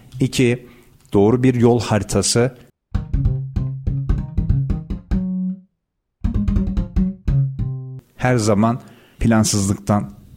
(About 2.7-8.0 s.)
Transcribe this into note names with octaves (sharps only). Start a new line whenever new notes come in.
D#3
C#3
C3
C3
C#3
C#3
D#3
D#3
C#3
D#3
F3
F#3
A#3
G#3
G#3
F#3
F#3
F3
F#3
C#3
C3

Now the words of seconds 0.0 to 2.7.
İki, doğru bir yol haritası